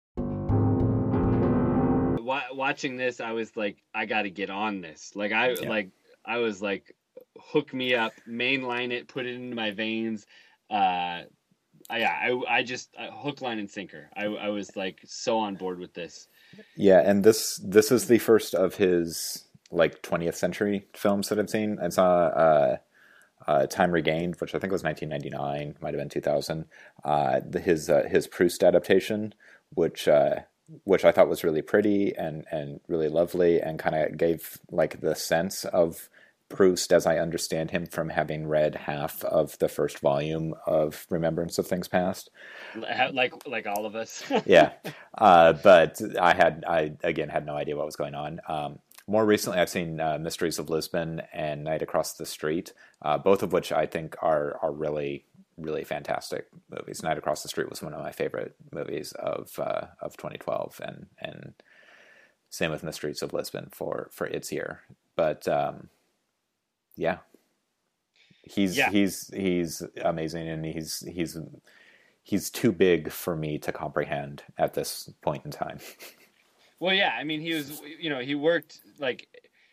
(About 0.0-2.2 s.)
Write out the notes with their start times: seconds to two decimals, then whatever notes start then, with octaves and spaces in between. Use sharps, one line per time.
0.17 G1 G2
0.49 F2 G#2 C3 D#3 G#3
0.80 G1 A2
1.11 F2 G#2 C3 D#3 G#3
1.23 A2
1.32 A#2
1.42 G1 B2
1.74 F2 C3 D#3 G#3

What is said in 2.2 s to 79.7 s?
Wa- watching this, I was like, I got to get on this. Like, I Yeah. like, I was like, hook me up, mainline it, put it into my veins. Uh, I, yeah, I, I just uh, hook, line, and sinker. I, I was like so on board with this. Yeah, and this this is the first of his like 20th century films that I've seen. I saw uh, uh, Time Regained, which I think was 1999, might have been 2000. Uh, the, his uh, his Proust adaptation, which uh, which I thought was really pretty and and really lovely, and kind of gave like the sense of Proust as I understand him from having read half of the first volume of Remembrance of Things Past Like, like all of us. yeah, uh, but I had I again had no idea what was going on. Um, more recently, I've seen uh, Mysteries of Lisbon and Night Across the Street, uh, both of which I think are are really really fantastic movies. Night Across the Street was one of my favorite movies of uh, of 2012, and and same with Mysteries of Lisbon for for its year. But um, yeah, he's Yeah. he's he's amazing, and he's he's he's too big for me to comprehend at this point in time. Well, yeah, I mean, he was, you know, he worked like